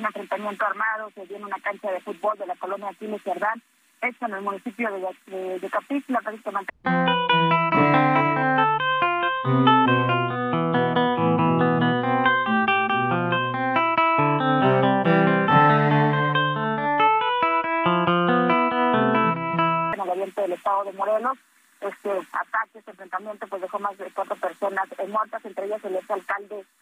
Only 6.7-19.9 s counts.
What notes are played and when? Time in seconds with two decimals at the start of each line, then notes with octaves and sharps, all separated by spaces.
6.86 F3 C4
7.08 B4
7.28 E3 B4
7.51 E4
7.72 D3 E4
7.94 C4
8.16 E4
8.36 C4
8.58 A4
8.80 C5
9.02 F4
9.23 C5
9.45 C3 B3
9.67 A4
9.87 B2 C5
10.09 F4
10.30 B3
10.53 E3
10.74 B2 B3
10.96 B3
11.17 A2 E3
11.39 E3
11.46 B2
11.61 B3
11.75 B2
11.82 B3
12.03 B2 C4
12.26 C5
12.46 A2 G4
12.68 G4
12.90 B2 G4
13.11 F3
13.32 C5
13.54 C4
13.76 E4
13.98 E4
14.18 D3
14.40 C4
14.62 C3 G3
14.83 G3
15.05 E3 G3
15.27 C4
15.48 D3 A4
15.70 A3
15.91 A3
16.13 C5
16.35 C5
16.56 A3
16.78 D4
17.00 A4
17.21 B4
17.43 E4
17.64 E4
17.86 F3
18.07 F3
18.29 B3
18.50 E4
18.71 B3
18.94 C3 A3
19.15 E4
19.22 E3
19.36 E4
19.50 E3
19.59 E4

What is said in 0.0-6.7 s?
enfrentamiento armado se dio en una cancha de fútbol de la colonia Aquiles Cerdán, esto en el municipio de, de, de Capitla, prácticamente